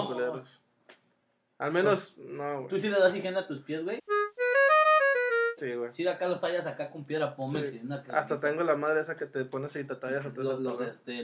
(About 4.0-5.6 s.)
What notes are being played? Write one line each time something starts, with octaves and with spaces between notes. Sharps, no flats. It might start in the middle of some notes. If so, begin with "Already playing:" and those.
G#4
B4
C#5
D#5
D#5
C#5
B4
A#4